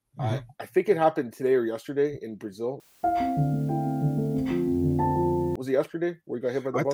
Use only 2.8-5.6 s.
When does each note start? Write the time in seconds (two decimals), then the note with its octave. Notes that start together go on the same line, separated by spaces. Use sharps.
3.03 E4 F5
3.20 C4
3.37 D3
3.53 A3
3.69 E4 G5
3.85 C4
4.02 D3
4.17 A3
4.34 C4
4.50 F3
4.67 F2
4.83 D3
4.99 C4 A5
5.16 F3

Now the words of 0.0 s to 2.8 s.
Mm-hmm. Uh, I think it happened today or yesterday in Brazil.